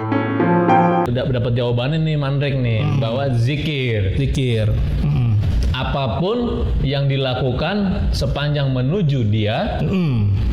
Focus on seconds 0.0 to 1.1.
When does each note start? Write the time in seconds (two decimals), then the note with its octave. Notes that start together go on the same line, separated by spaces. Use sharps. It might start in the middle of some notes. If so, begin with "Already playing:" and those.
Already playing: A2
0.12 C#4
0.40 F3
0.68 F3 G5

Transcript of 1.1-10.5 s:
dapat jawabannya nih mandek nih Hmm. bahwa zikir. Zikir. Mm. Apa pun yang dilakukan sepanjang menuju dia Mm.